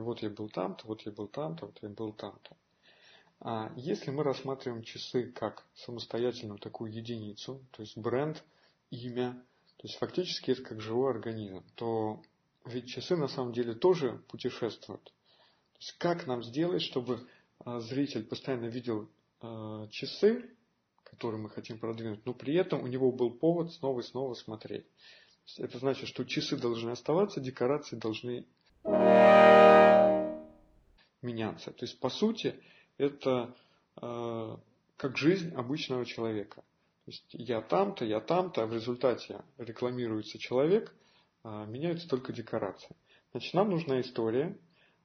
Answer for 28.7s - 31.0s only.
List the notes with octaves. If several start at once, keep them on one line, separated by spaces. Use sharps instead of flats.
D#2 A#2 G3 D#4 D#5